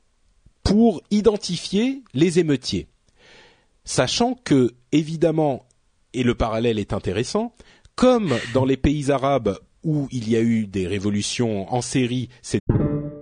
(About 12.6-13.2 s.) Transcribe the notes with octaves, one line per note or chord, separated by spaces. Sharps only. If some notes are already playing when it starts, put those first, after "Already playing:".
G#2
B2
D3